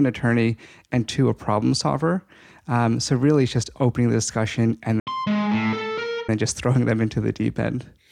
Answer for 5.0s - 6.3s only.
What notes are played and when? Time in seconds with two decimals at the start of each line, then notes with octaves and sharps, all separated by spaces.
5.08 C6
5.27 G#3
5.51 A2
5.73 A4
5.97 A#4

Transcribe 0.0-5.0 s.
an attorney, and two, a problem solver. Um, so, really, it's just opening the discussion and